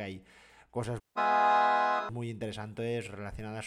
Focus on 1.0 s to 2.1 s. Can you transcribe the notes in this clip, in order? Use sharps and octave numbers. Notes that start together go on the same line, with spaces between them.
G#3 B3 F4 G#4 E5 D#6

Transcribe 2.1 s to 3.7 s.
muy interesantes relacionadas